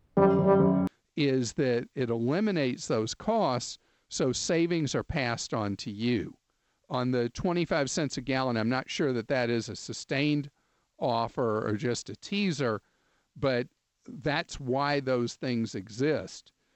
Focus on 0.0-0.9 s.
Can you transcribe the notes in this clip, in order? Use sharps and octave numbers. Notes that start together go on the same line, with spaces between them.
F#2 G3
F#2
G3
F#2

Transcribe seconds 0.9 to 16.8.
is that it eliminates those costs so savings are passed on to you. On the 25 cents a gallon, I'm not sure that that is a sustained offer or just a teaser, but that's why those things exist.